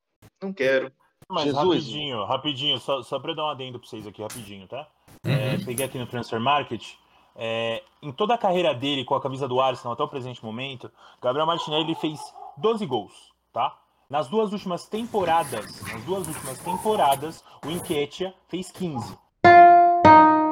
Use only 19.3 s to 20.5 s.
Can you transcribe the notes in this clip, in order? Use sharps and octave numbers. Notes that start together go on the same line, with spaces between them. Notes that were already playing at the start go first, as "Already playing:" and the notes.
F4
D#4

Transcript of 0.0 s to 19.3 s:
não- quero. Mas Jesus. rapidinho, rapidinho, só, só pra eu dar um adendo pra vocês aqui, rapidinho, tá? É, peguei aqui no Transfer Market. é, em toda a carreira dele com a camisa do Arsenal até o presente momento, Gabriel Martinelli fez 12 gols, tá? Nas duas últimas temporadas, nas duas últimas temporadas, o Enquetia fez 15.